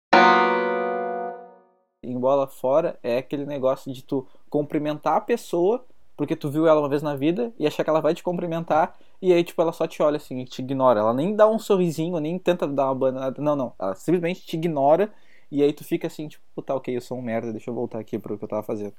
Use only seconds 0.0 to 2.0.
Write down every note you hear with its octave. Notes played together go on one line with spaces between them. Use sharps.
F#3 A#3 B3 F4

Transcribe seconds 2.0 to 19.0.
em bola fora é aquele negócio de tu cumprimentar a pessoa, porque tu viu ela uma vez na vida e achar que ela vai te cumprimentar, e aí, tipo, ela só te olha assim e te ignora. Ela nem dá um sorrisinho, nem tenta dar uma banana. Não, não. Ela simplesmente te ignora e aí tu fica assim, tipo, tá ok, eu sou um merda, deixa eu voltar aqui pro que eu tava fazendo.